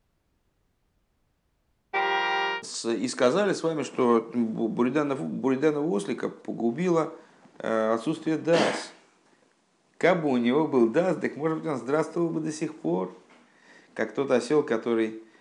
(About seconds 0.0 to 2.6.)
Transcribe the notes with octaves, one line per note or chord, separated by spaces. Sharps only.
F3 G3 G4 A#4